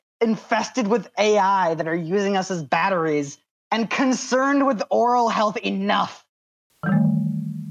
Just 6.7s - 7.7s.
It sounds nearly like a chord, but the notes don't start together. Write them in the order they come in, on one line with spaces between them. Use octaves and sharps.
E3 G3 D#3 A3